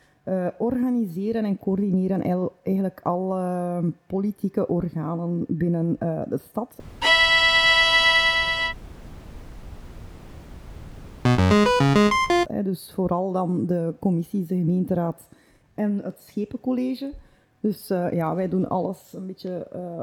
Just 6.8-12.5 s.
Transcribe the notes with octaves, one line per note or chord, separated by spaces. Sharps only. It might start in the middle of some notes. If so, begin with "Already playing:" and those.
E5 B5
B2
F#2
G#3
B4
C#3
G#3
C6
F4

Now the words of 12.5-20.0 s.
Hè. Dus vooral dan de commissies, de gemeenteraad en het schepencollege. Dus eh, ja, wij doen alles een beetje...